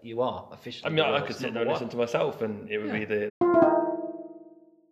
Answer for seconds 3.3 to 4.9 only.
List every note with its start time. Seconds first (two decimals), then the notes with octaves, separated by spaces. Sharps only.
3.41 F4
3.54 E4
3.62 D#4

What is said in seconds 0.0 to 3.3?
you are officially. I mean, I could sit there and listen to myself, and it would be the